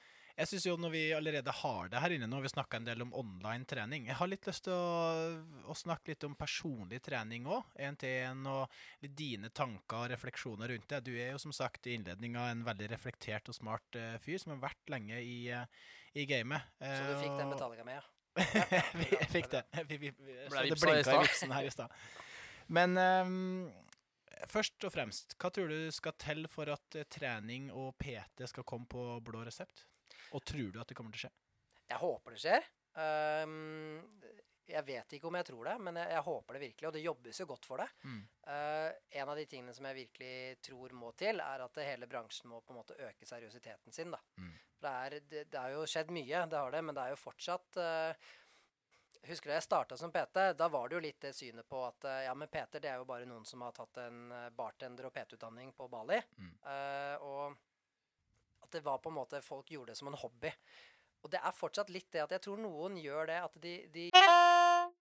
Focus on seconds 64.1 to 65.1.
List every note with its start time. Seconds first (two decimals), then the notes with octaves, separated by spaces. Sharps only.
64.15 F#4
64.21 G4
64.27 F4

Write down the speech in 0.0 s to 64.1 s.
Jeg syns jo når vi allerede har det her inne, nå har vi snakka en del om online trening Jeg har litt lyst til å, å snakke litt om personlig trening òg. Én til én, og dine tanker og refleksjoner rundt det. Du er jo som sagt i innledninga en veldig reflektert og smart uh, fyr som har vært lenge i, uh, i gamet. Så du fikk den Eh, betalinga med, ja? vi jeg fikk det. Vi, vi, vi, Ble det blinka i vipsen her i stad. Men um, først og fremst, hva tror du skal til for at trening og PT skal komme på blå resept? Og tror du at det kommer til å skje? Jeg håper det skjer. Um, jeg vet ikke om jeg tror det, men jeg, jeg håper det virkelig. Og det jobbes jo godt for det. Mm. Uh, en av de tingene som jeg virkelig tror må til, er at hele bransjen må på en måte øke seriøsiteten sin. Mm. Det, er, det, det har jo skjedd mye, det har det, men det er jo fortsatt uh, Husker du jeg starta som PT? Da var det jo litt det synet på at uh, ja, men PT det er jo bare noen som har tatt en bartender- og PT-utdanning på Bali. Mm. Og at det var på en måte folk gjorde det som en hobby. Og det er fortsatt litt det at jeg tror noen gjør det, at de, de